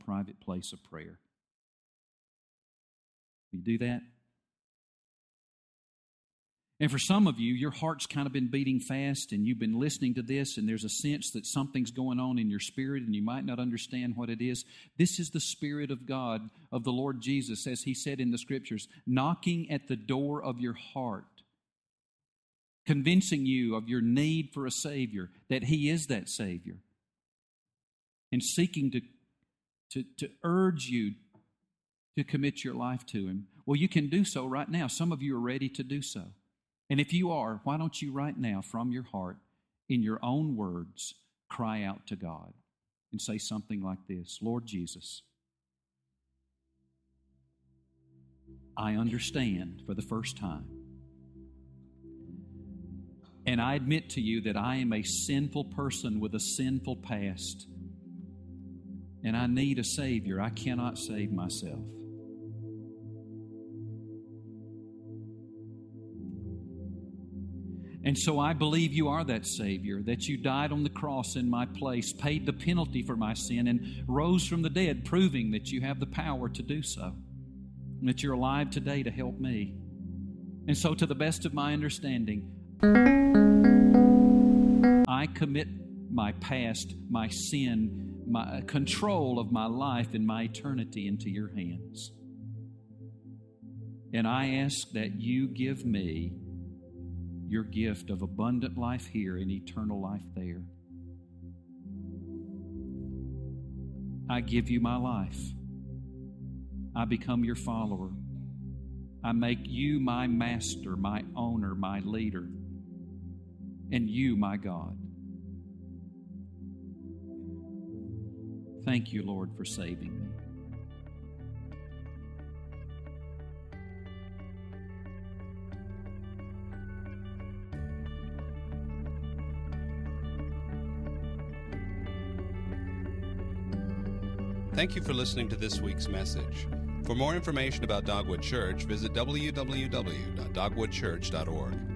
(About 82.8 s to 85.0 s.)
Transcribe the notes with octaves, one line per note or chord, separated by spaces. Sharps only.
G#3
B3
C#4
G#3
B3
B3
B3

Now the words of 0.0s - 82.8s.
private place of prayer. You do that? And for some of you, your heart's kind of been beating fast and you've been listening to this, and there's a sense that something's going on in your spirit and you might not understand what it is. This is the Spirit of God, of the Lord Jesus, as He said in the Scriptures, knocking at the door of your heart, convincing you of your need for a Savior, that He is that Savior, and seeking to, to, to urge you to commit your life to Him. Well, you can do so right now. Some of you are ready to do so. And if you are, why don't you right now, from your heart, in your own words, cry out to God and say something like this Lord Jesus, I understand for the first time. And I admit to you that I am a sinful person with a sinful past. And I need a Savior. I cannot save myself. And so I believe you are that Savior, that you died on the cross in my place, paid the penalty for my sin, and rose from the dead, proving that you have the power to do so, and that you're alive today to help me. And so, to the best of my understanding,